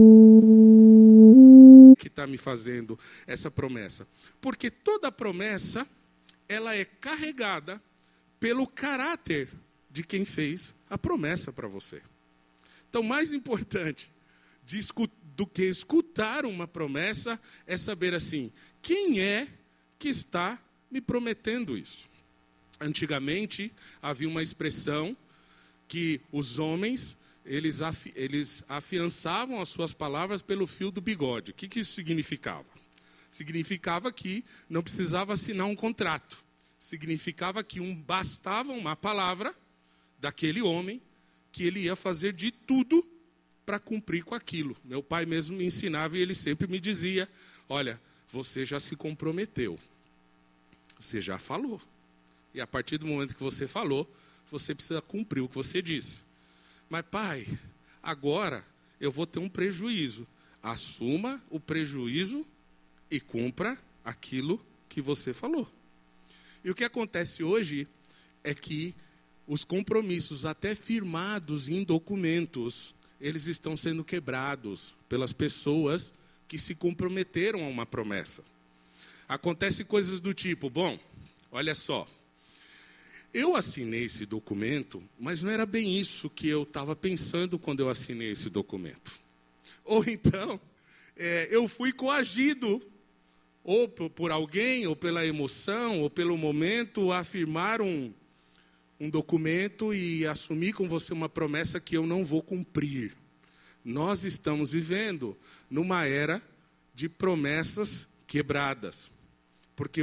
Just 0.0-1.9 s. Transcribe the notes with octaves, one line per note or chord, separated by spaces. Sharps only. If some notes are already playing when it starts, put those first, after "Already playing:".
Already playing: A3
A3
C4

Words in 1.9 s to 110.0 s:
que está me fazendo essa promessa? Porque toda promessa ela é carregada pelo caráter de quem fez a promessa para você. Então, mais importante do que escutar uma promessa é saber assim: quem é que está me prometendo isso? Antigamente havia uma expressão que os homens eles, afi, eles afiançavam as suas palavras pelo fio do bigode. O que, que isso significava? Significava que não precisava assinar um contrato significava que um, bastava uma palavra daquele homem que ele ia fazer de tudo para cumprir com aquilo. Meu pai mesmo me ensinava e ele sempre me dizia: Olha, você já se comprometeu, você já falou. E a partir do momento que você falou, você precisa cumprir o que você disse. Mas, pai, agora eu vou ter um prejuízo. Assuma o prejuízo e cumpra aquilo que você falou. E o que acontece hoje é que os compromissos, até firmados em documentos, eles estão sendo quebrados pelas pessoas que se comprometeram a uma promessa. Acontece coisas do tipo, bom, olha só, eu assinei esse documento, mas não era bem isso que eu estava pensando quando eu assinei esse documento. Ou então, é, eu fui coagido ou por alguém, ou pela emoção, ou pelo momento, afirmar um, um documento e assumir com você uma promessa que eu não vou cumprir. Nós estamos vivendo numa era de promessas quebradas. Porque